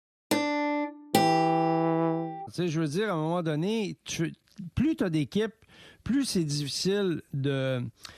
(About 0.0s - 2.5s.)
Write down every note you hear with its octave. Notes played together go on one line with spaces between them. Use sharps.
D4
E3 G4